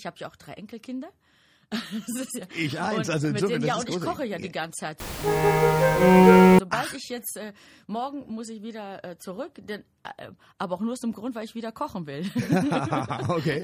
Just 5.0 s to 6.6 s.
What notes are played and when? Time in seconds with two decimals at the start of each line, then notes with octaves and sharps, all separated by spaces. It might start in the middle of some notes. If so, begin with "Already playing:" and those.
5.23 D#3 G#4
5.42 G#4
5.61 A#4
5.80 C5
5.99 F#3 C5
6.25 A#4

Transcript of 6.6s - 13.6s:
Sobald ich jetzt äh, morgen muss ich wieder äh, zurück, denn, äh, aber auch nur aus dem Grund, weil ich wieder kochen will. okay.